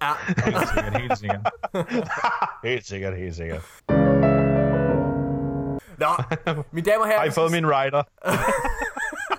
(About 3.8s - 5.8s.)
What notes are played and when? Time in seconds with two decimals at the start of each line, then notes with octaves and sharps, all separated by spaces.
3.89 C#2 C#3 E3 D5
4.05 C#5
4.23 E5
4.38 E5
4.56 D5
4.73 B4
4.89 G1 C#3 A#4